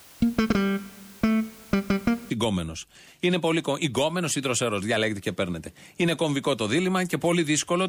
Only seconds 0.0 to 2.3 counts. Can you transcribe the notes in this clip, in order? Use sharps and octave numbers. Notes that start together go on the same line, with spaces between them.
A#3
A3
A3
G3
A3
G3
G3
A#3